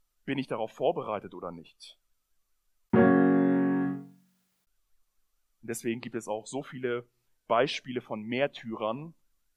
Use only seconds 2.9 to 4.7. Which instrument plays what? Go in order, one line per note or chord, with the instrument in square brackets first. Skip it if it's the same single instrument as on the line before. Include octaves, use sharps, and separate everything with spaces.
[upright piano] C#3 F#3 A#3 C#4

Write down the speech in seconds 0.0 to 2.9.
Bin ich darauf vorbereitet oder nicht?